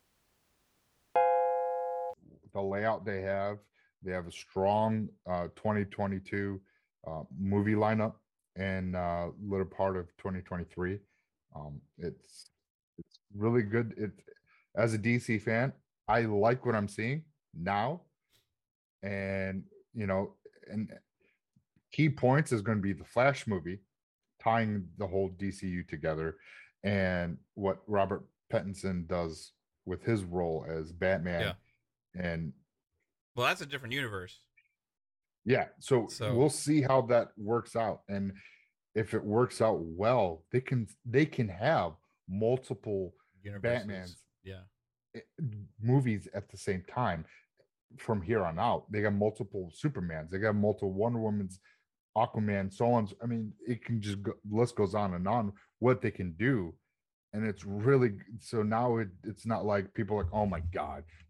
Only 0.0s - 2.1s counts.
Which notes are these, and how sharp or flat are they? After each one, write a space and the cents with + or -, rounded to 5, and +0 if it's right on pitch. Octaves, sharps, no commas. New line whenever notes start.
C5 -40 F5 +0 G#5 +0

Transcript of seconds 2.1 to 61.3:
the layout they have. They have a strong uh, 2022 uh, movie lineup and uh, little part of 2023. Um, it's it's really good. It as a DC fan, I like what I'm seeing now, and you know, and key points is going to be the Flash movie tying the whole DCU together and what Robert Pattinson does with his role as Batman. And well, that's a different universe. Yeah, so, So- we'll see how that works out. And if it works out well, they can they can have multiple Universes. Batmans. Yeah. movies at the same time from here on out. They got multiple Supermans, they got multiple Wonder Woman's, Aquaman, so on. I mean, it can just go, list goes on and on what they can do, and it's really so now it, it's not like people are like, oh my god,